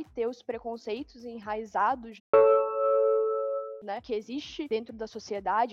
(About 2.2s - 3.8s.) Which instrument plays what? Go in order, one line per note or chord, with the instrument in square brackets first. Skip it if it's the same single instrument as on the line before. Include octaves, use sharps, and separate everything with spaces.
[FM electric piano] A4 C#5 E6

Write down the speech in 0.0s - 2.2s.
ter os preconceitos enraizados,